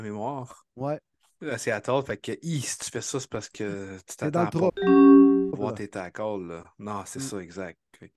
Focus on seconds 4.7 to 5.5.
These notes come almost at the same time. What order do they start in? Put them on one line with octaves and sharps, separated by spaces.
G4 F#3 C#4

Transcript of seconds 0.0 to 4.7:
mémoire. Ouais. À Seattle, fait que si tu fais ça, c'est parce que tu t'attends pas à